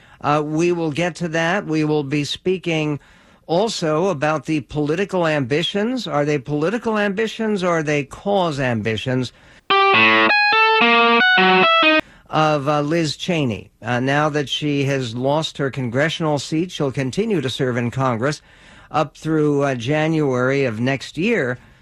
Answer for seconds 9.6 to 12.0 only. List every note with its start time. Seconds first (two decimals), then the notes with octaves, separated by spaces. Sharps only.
9.71 G4
9.94 A2
10.30 G#5
10.52 A4
10.81 A#3
11.20 F#5
11.38 F#3
11.63 E5
11.83 D#4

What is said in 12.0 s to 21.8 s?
of uh, Liz Cheney? Uh, now that she has lost her congressional seat, she'll continue to serve in Congress up through uh, January of next year.